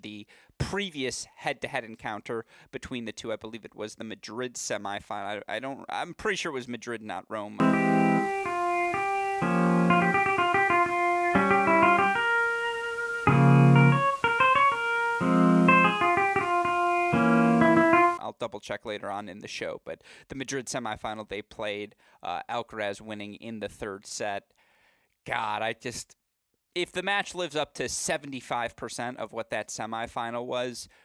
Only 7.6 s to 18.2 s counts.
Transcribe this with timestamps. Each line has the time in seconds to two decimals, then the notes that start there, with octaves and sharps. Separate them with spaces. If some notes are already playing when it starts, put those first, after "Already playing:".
Already playing: E3 G#3 C4
7.73 G4
8.46 F4
8.94 G4
9.42 F3 A#3 C#4
9.90 F4
10.02 G4
10.14 G4
10.26 G4
10.38 F4
10.54 G4
10.70 F4
10.86 F4
11.35 G3 C#4
11.51 G4
11.67 E4
11.83 F4
11.99 G4
12.15 A#4
13.27 C#3 F3 A#3 G#4
13.76 A#4
13.92 C#5
14.24 A#4
14.40 C5
14.55 C#5
14.72 A#4
15.21 F3 G#3 C4
15.68 C5
15.84 G#4
16.01 F4
16.17 G4
16.36 G4
16.41 F4
16.65 F4
17.13 E3 A#3 C#4
17.61 E4
17.77 E4
17.93 F4